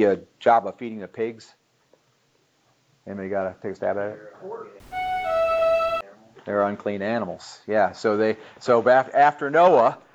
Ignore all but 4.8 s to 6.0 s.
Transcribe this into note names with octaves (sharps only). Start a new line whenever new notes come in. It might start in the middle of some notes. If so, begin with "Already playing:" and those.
F#5
E5
E5